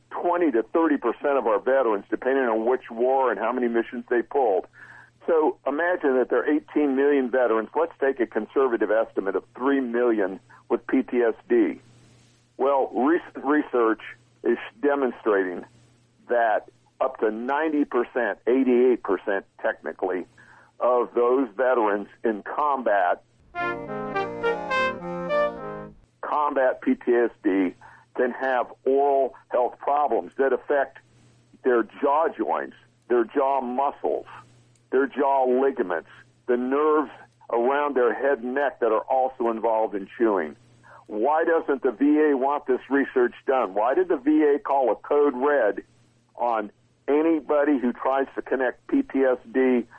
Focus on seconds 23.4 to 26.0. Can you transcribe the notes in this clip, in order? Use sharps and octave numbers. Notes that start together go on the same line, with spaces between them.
C3 F3 A#3 D4 F4
D3 G#3 C4
A#2 F3 A#3 D4 G4
F3 G#3 D4 A#4
A#2 G3 C4 C5
F3 C4
F3 A#3 D4 D5
D#3 G#3 C4